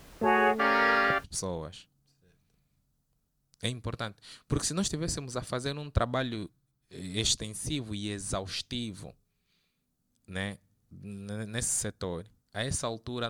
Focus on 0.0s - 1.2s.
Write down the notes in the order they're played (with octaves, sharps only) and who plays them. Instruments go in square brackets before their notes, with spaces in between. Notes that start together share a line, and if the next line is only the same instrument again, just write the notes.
[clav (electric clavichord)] A3 A5 [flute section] F#4 G#4 C#5
[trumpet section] C#4 [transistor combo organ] G4 D5 F5 [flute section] A#4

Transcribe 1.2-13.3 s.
pessoas. É importante. Porque se nós estivéssemos a fazer um trabalho eh, extensivo e exaustivo né, nesse setor, a essa altura